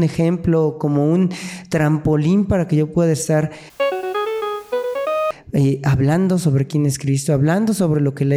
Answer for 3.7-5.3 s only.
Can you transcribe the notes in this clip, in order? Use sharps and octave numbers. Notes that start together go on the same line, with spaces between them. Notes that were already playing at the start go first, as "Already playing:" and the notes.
C#5
F#4
F#4
G#4
A4
G#4
B4
B4
C#5
D#5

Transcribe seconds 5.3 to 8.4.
eh, hablando sobre quién es Cristo, hablando sobre lo que le